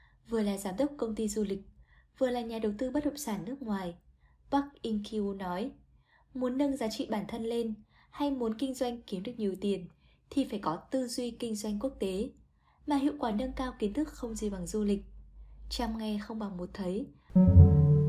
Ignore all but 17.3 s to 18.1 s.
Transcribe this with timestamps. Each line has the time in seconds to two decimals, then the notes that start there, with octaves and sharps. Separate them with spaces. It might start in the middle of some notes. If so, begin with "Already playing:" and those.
17.35 F#3
17.47 F2
17.59 D3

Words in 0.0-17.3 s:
vừa là giám đốc công ty du lịch, vừa là nhà đầu tư bất động sản nước ngoài. Park In-kyu nói, muốn nâng giá trị bản thân lên hay muốn kinh doanh kiếm được nhiều tiền thì phải có tư duy kinh doanh quốc tế, mà hiệu quả nâng cao kiến thức không gì bằng du lịch. Trăm nghe không bằng một thấy,